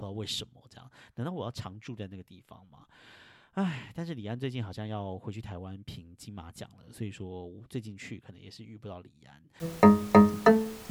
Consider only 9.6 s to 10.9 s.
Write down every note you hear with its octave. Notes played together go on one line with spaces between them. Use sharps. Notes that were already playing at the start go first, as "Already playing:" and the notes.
Already playing: E3
G#2
G#2
A3